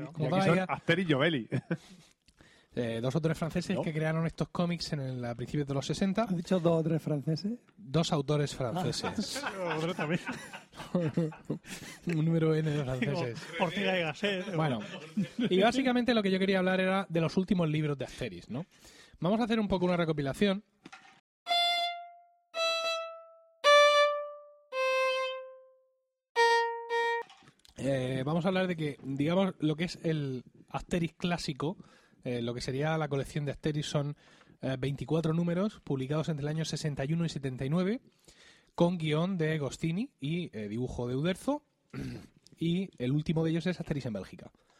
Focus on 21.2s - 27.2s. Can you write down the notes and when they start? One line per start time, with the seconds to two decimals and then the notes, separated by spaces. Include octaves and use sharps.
21.47 F5
22.56 E5
23.64 D5
24.73 C5
26.36 A#4
26.90 A#4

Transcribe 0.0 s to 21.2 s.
como Y toda aquí la son vida, Asterix y Obelix. eh, dos autores franceses ¿No? que crearon estos cómics en el, a principios de los 60. ¿Has dicho dos o tres franceses? Dos autores franceses. Otro también. Un número N de franceses. Ortega y Gasset. Bueno, y básicamente lo que yo quería hablar era de los últimos libros de Asterix, ¿no? Vamos a hacer un poco una recopilación.